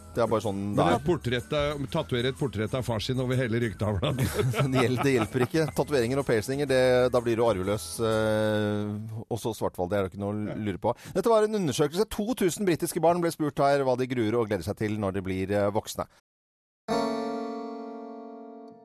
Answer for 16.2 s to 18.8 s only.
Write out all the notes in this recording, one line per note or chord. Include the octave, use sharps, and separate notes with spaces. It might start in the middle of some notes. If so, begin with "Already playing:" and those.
A3 A#3 C#4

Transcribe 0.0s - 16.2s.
det er bare sånn det er. et portrett av- tatovere et portrett av far sin over hele ryggtavla. Det hjelper, det hjelper ikke. Tatoveringer og piercinger, det, da blir du arveløs. Eh, og så svartfall. Det er det ikke noe å lure på. Dette var en undersøkelse. 2000 britiske barn ble spurt her hva de gruer og gleder seg til når de blir eh, voksne.